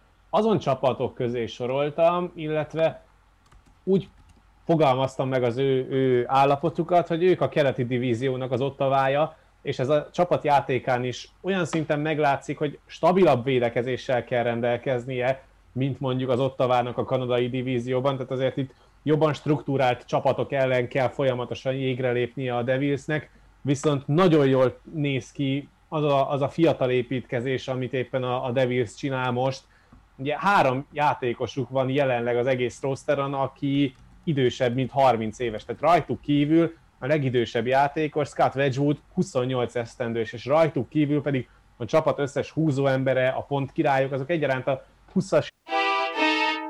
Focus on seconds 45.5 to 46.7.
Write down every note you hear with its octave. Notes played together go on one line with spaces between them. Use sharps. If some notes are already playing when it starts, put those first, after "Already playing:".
E4 G4 B4
D#4 A4